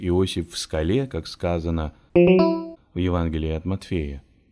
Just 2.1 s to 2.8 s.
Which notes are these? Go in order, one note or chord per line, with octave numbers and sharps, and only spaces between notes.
F3
F#3
E4